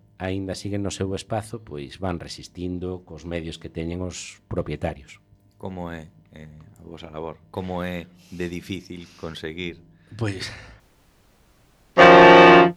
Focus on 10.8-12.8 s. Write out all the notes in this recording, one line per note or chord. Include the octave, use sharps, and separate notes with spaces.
F#2 D#3 F3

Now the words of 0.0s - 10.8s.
aínda siguen no seu espazo, pois van resistindo cos medios que teñen os propietarios. Como é eh, a vosa labor? Como é de difícil conseguir? Pois